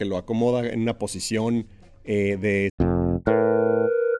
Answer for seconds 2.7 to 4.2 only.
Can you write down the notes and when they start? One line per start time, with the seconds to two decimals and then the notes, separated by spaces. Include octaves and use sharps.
2.80 F1 F2
3.27 A2 A#4 B4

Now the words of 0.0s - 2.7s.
lo acomoda en una posición eh, de